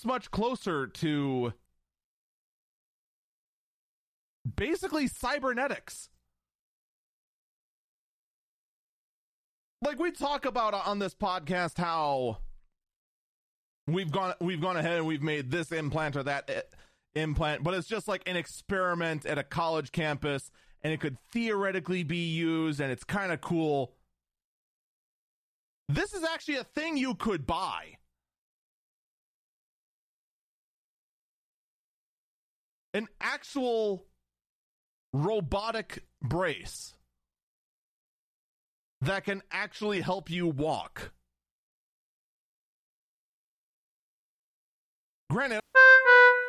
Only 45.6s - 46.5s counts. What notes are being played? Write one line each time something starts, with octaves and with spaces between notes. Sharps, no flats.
C5
B4